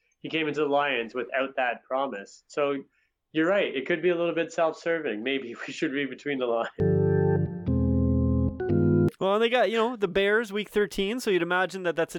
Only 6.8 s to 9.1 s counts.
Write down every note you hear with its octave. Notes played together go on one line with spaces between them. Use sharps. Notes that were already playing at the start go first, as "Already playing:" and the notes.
Already playing: G2 D3 F3 G4 A4
E2 B2 G#3 C4
F#4
G2 D#3 G#3 B3 F4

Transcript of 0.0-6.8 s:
he came into the Lions without that promise. So you're right. It could be a little bit self-serving. Maybe we should read between the lines.